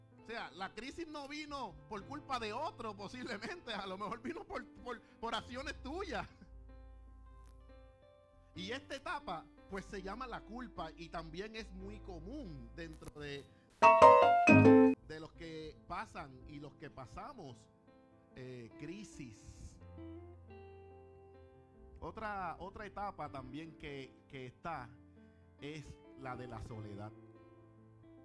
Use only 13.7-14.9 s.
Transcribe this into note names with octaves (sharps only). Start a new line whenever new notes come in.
E5 A#5 C#6 E7
B4 C#5 D#5 A#5 C6
F5
G#1 G#2 D#4 D#7
C4 A4